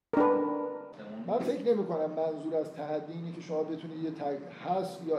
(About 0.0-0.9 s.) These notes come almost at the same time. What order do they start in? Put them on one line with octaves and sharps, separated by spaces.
A#4 D4 B4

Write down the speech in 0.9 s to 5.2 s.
من فکر نمی کنم منظور از تحدی اینه که شما بتونید یه تگ حذف یا